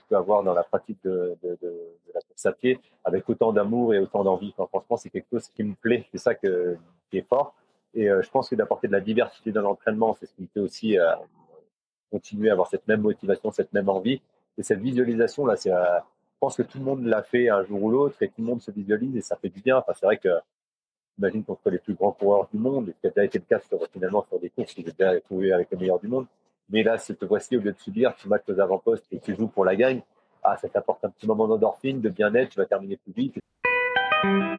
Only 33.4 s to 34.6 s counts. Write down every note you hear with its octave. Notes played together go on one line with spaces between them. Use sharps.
B4
G5
D#5
G3
E4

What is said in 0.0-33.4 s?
peux avoir dans la pratique de, de, de, de la course à pied, avec autant d'amour et autant d'envie. Enfin, franchement, c'est quelque chose qui me plaît. C'est ça que, qui est fort. Et euh, je pense que d'apporter de la diversité dans l'entraînement, c'est ce qui me fait aussi euh, continuer à avoir cette même motivation, cette même envie. Et cette visualisation là, c'est, je pense que tout le monde l'a fait un jour ou l'autre et tout le monde se visualise et ça fait du bien. Enfin, c'est vrai que Imagine soit les plus grands coureurs du monde, et ce qui a été le cas finalement sur des courses, j'ai déjà trouvé avec les meilleurs du monde. Mais là, cette fois-ci, au lieu de subir, tu matches aux avant-postes et tu joues pour la gagne. Ah, ça t'apporte un petit moment d'endorphine, de bien-être, tu vas terminer plus vite et